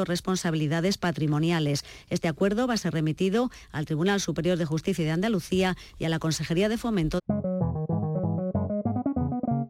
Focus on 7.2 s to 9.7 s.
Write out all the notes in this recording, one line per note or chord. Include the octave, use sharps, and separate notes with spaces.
F#2 C#3 G#3
F#3
E2 B2 E3
D#3
G#2 E3
D#3
F#3
G#2 E3
F#3
F#2 C#3 G#3
G#3
G#2 A#3
B3
C#4
E2 C#3 B3
B3
B3
C#3 A#3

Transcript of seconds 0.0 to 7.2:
responsabilidades patrimoniales. Este acuerdo va a ser remitido al Tribunal Superior de Justicia de Andalucía y a la Consejería de Fomento